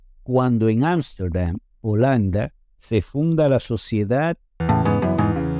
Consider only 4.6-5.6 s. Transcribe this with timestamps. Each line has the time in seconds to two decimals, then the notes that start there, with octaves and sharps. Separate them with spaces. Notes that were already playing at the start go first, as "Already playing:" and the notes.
Already playing: E2
4.69 A2 C#3
4.85 G#2 B3
5.02 F#2 E3
5.18 E2 G#2
5.36 C#3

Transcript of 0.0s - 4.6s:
cuando en Ámsterdam, Holanda, se funda la Sociedad